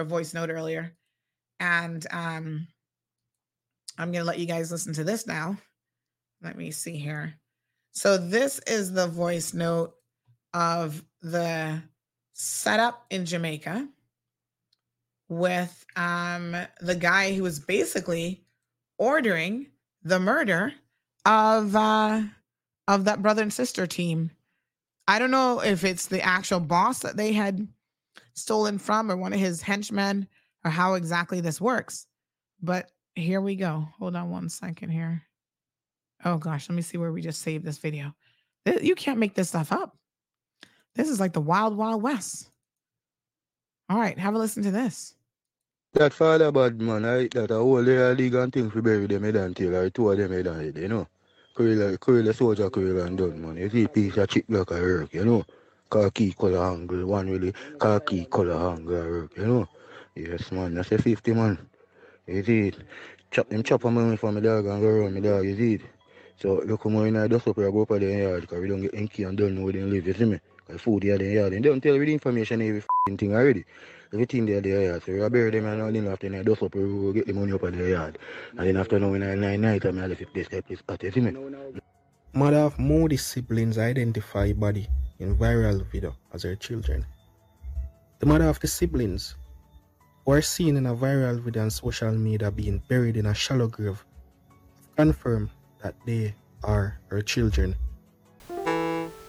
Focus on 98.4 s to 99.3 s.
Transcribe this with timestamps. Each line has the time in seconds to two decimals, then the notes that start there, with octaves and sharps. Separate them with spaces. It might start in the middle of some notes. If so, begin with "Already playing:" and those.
98.49 F4
98.57 G4
98.66 E3 A4